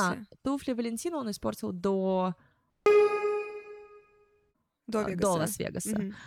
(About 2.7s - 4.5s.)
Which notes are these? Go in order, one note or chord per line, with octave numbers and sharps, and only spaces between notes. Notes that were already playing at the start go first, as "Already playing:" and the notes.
G#4 D#7